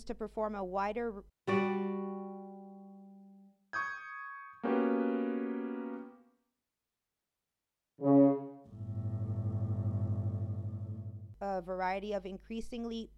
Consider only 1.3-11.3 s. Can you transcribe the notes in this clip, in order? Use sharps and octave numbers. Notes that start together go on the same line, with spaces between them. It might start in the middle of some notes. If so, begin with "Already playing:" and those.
G3 F#4 D5
C#6 D#6 G6 G#6
A#3 B3 C#4 F#4 G4 B4
C#3
G1 A2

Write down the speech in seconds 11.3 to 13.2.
uh, variety of increasingly